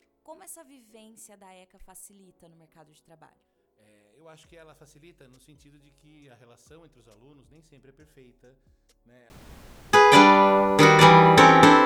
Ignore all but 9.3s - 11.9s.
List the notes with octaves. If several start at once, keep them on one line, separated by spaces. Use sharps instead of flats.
G#4 B4
G3 D4 B4 D5 F5 G5
D#3 G3 D#4 F#4
E3 G3 D#4 D5
C4 C#4 G4 A4 A#4 C#5
D4 E4 A4 C5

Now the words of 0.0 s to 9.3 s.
Como essa vivência da ECA facilita no mercado de trabalho? É, eu acho que ela facilita no sentido de que a relação entre os alunos nem sempre é perfeita, né?